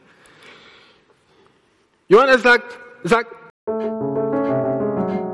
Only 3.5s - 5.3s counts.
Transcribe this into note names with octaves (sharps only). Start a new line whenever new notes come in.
A3
A3
C#3
A3
C#4
C3
C3
G#3
F#3
F#3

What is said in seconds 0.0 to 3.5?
Johannes sagt, sagt,